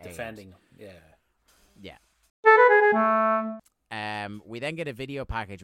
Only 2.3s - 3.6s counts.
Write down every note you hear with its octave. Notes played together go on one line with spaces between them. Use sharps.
A4
B4
G#4
G#4
A3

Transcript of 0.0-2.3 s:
Defending. Yeah. Yeah.